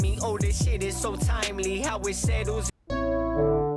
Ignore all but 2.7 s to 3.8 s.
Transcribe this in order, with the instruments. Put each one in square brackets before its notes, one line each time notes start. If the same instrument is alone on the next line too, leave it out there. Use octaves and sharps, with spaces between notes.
[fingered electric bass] A1 C4 C#4 [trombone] E4 [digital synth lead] C#5
[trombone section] D3